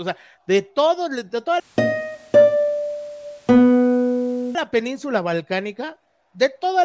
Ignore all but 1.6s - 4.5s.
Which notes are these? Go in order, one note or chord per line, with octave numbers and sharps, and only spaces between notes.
D#5
D5
B3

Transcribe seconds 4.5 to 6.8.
la península balcánica, de toda